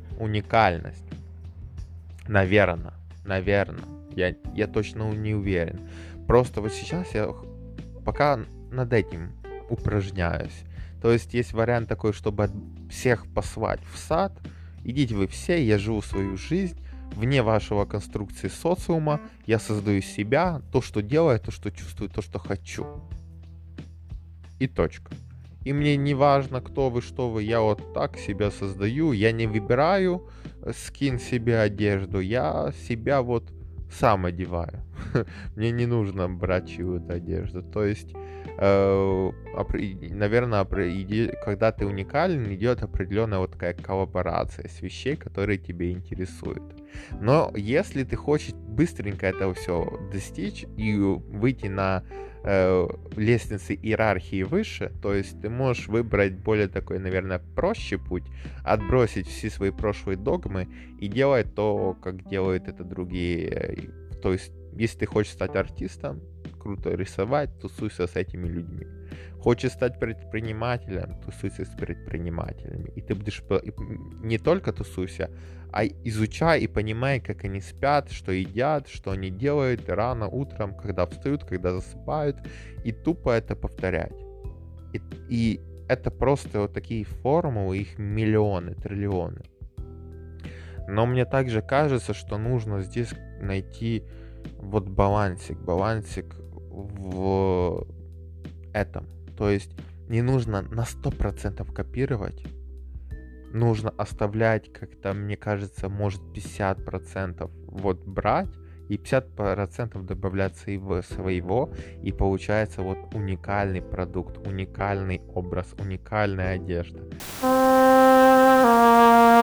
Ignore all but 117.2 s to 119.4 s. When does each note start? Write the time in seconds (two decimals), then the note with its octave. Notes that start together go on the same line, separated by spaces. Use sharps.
117.44 C4
118.64 A#3